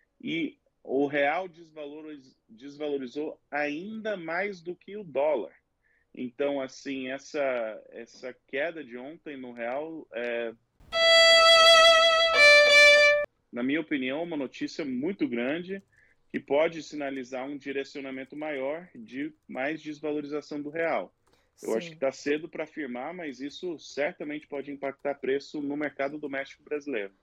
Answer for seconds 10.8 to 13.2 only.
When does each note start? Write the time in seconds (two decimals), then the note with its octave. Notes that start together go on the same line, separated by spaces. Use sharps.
10.98 E5
12.35 D5
12.70 D5